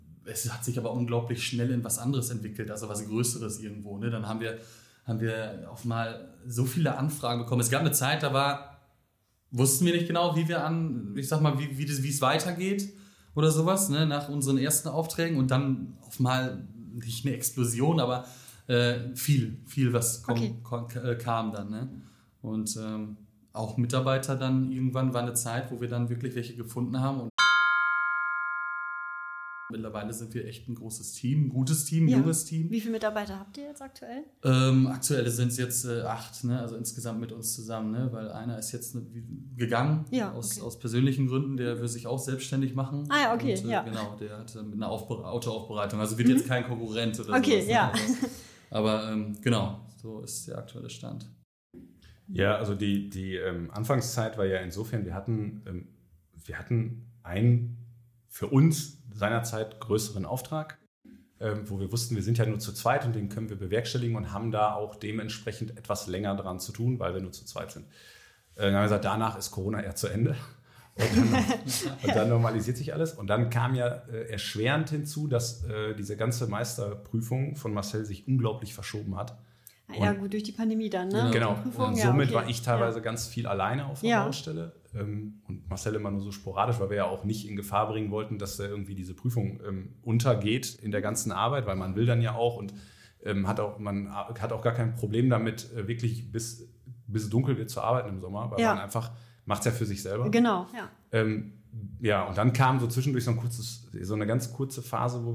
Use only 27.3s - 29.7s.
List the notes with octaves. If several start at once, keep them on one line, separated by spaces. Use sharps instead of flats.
C6 D#6 F6 G#6 C#7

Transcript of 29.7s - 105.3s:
mittlerweile sind wir echt ein großes Team, ein gutes Team, ein Ja. junges Team. Wie viele Mitarbeiter habt ihr jetzt aktuell? Ähm, aktuell sind es jetzt äh, acht, ne? also insgesamt mit uns zusammen, ne? weil einer ist jetzt ne, gegangen Ja, aus, okay. aus persönlichen Gründen, der will sich auch selbstständig machen. Ah ja, okay, Und, äh, ja. Mhm. Genau, der hat äh, mit einer Aufbe Autoaufbereitung, also wird jetzt kein Konkurrent oder Okay, sowas, ne? ja. Aber, aber ähm, genau, so ist der aktuelle Stand. Ja, also die, die ähm, Anfangszeit war ja insofern, wir hatten, ähm, wir hatten einen für uns seinerzeit größeren Auftrag, ähm, wo wir wussten, wir sind ja nur zu zweit und den können wir bewerkstelligen und haben da auch dementsprechend etwas länger dran zu tun, weil wir nur zu zweit sind. Äh, dann haben wir gesagt, danach ist Corona eher zu Ende. Und dann, und dann normalisiert sich alles. Und dann kam ja äh, erschwerend hinzu, dass äh, diese ganze Meisterprüfung von Marcel sich unglaublich verschoben hat. Ah, ja, gut, durch die Pandemie dann, ne? Genau. Prüfung, Und ja, somit okay. war ich teilweise Ja. ganz viel alleine auf der Ja. Baustelle. Ähm, und Marcel immer nur so sporadisch, weil wir ja auch nicht in Gefahr bringen wollten, dass er irgendwie diese Prüfung ähm, untergeht in der ganzen Arbeit, weil man will dann ja auch und ähm, hat auch, man hat auch gar kein Problem damit, äh, wirklich bis, bis es dunkel wird zu arbeiten im Sommer, weil Ja. man einfach macht es ja für sich selber. Genau, ja. Ähm, ja, und dann kam so zwischendurch so, ein kurzes, so eine ganz kurze Phase, wo